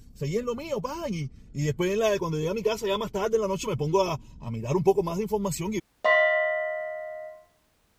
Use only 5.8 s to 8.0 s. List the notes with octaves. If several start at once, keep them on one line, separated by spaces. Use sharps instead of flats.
D#5 F5 C6 B6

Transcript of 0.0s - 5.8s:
seguí en lo mío, pa, y, y después la, cuando llegué a mi casa ya más tarde en la noche me pongo a, mirar un poco más de información y